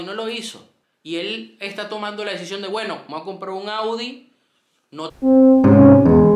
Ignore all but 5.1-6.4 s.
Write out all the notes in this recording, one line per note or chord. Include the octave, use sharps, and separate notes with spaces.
C4
G#2 C3 C#4
E2 G#3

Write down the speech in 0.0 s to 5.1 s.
no lo hizo. Y él está tomando la decisión de, bueno, voy a comprar un Audi no